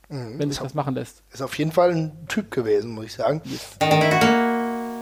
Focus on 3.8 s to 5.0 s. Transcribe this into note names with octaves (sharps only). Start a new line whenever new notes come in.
D#3
D#3
E4
F#4
A#3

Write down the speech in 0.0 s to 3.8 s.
Mhm. wenn sich das machen lässt. Ist auf jeden Fall ein Typ gewesen, muss ich sagen. Yes.